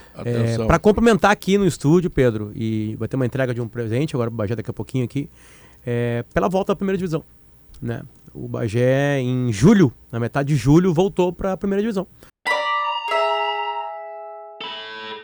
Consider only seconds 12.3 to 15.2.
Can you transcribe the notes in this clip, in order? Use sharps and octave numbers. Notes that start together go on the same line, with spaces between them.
D5 A#5 B5
G#4 E5
A4 B5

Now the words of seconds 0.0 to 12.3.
É, para cumprimentar aqui no estúdio, Pedro, e vai ter uma entrega de um presente agora pro Bagé daqui a pouquinho aqui, é, pela volta à primeira divisão, né? O Bagé, em julho, na metade de julho, voltou para a primeira divisão.